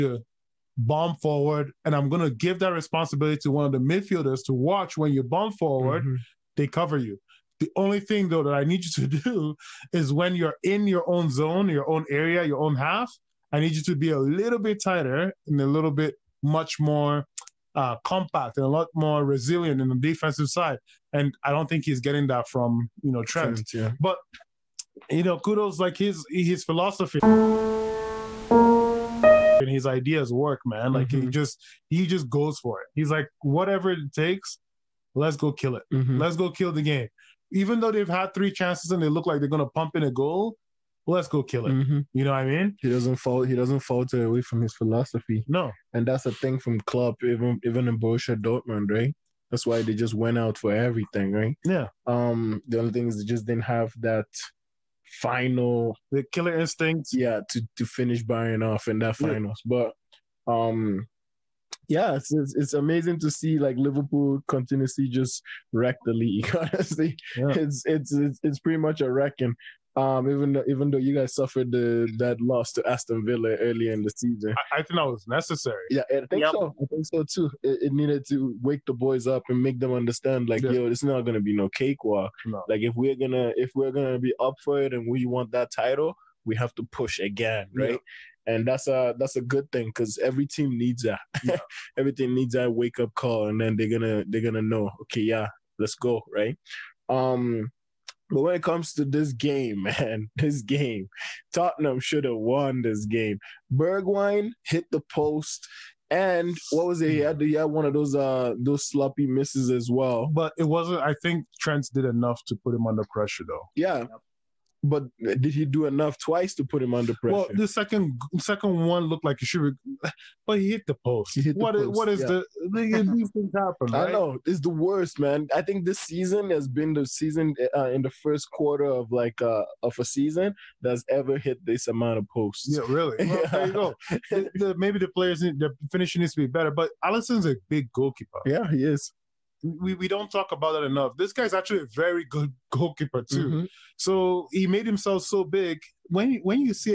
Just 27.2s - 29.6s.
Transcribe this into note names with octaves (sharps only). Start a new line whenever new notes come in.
A3
A#3
D#5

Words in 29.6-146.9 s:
and his ideas work, man. Like mm-hmm. he just he just goes for it. He's like, whatever it takes, let's go kill it. Mm-hmm. Let's go kill the game. Even though they've had three chances and they look like they're gonna pump in a goal, let's go kill it. Mm-hmm. You know what I mean? He doesn't fall. He doesn't falter away from his philosophy. No, and that's a thing from Klopp, even even in Borussia Dortmund, right? That's why they just went out for everything, right? Yeah. Um, the only thing is they just didn't have that final the killer instinct. Yeah, to to finish Bayern off in that finals. Yeah. But um yeah, it's, it's, it's amazing to see like Liverpool continuously just wreck the league. Honestly, yeah. it's, it's it's it's pretty much a wrecking. Um, even though even though you guys suffered the that loss to Aston Villa earlier in the season, I, I think that was necessary. Yeah, I think yep. so. I think so too. It, it, needed to wake the boys up and make them understand, like, yeah. yo, it's not gonna be no cakewalk. No. Like, if we're gonna if we're gonna be up for it and we want that title, we have to push again, right? Yeah. And that's a that's a good thing because every team needs that. Yeah. Everything needs that wake up call, and then they're gonna they're gonna know, okay, yeah, let's go, right? Um, but when it comes to this game, man, this game, Tottenham should have won this game. Bergwijn hit the post, and what was it? He had, he had one of those uh those sloppy misses as well. But it wasn't. I think Trent did enough to put him under pressure, though. Yeah, but did he do enough twice to put him under pressure? Well, the second second one looked like he should, but he hit the post. He hit the what post, is, what is yeah. the these things happen? Right? I know it's the worst, man. I think this season has been the season uh, in the first quarter of like uh, of a season that's ever hit this amount of posts. Yeah, really. Well, there you go. the, the, maybe the players, the finishing needs to be better, but Alisson's a big goalkeeper. Yeah, he is we, we don't talk about that enough. This guy's actually a very good goalkeeper too. Mm-hmm. So he made himself so big. When when you see